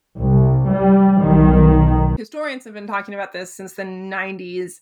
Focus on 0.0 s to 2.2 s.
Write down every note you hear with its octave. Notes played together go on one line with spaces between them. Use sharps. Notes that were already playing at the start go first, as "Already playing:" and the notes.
C2
G3
B1 D#3